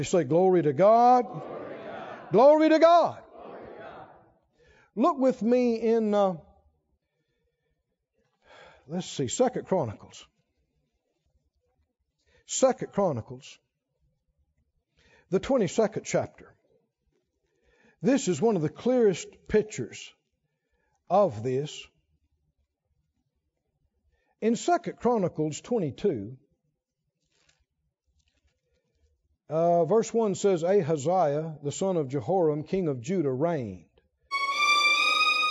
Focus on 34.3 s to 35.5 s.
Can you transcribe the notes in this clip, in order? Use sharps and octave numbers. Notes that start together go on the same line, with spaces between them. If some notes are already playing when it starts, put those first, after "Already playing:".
Already playing: C#6
D6
D#6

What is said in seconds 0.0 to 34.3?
say glory to God. Glory to God. Glory to God. Look with me in uh, let's see, Second Chronicles. Second Chronicles, the 22nd chapter. This is one of the clearest pictures of this. In Second Chronicles 22, uh, verse 1 says, Ahaziah, the son of Jehoram, king of Judah, reigned.